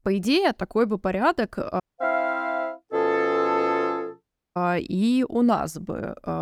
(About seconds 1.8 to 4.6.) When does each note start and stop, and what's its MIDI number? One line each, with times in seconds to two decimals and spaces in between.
2.00 2.70 60
2.00 2.70 64
2.00 2.70 72
2.00 2.70 76
2.00 2.70 77
2.92 4.11 47
2.92 4.11 53
2.92 4.11 61
2.92 4.11 65
2.92 4.11 68
2.92 4.11 69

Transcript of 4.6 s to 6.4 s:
и у нас бы